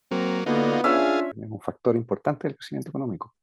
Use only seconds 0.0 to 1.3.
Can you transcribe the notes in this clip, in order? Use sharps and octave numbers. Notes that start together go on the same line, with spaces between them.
F#3 A#3 C4
D3 A#3 B3 D#4 F4 F#4
C#4 D4 F4 G#4 E5 F5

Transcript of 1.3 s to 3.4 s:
Es un factor importante del crecimiento económico.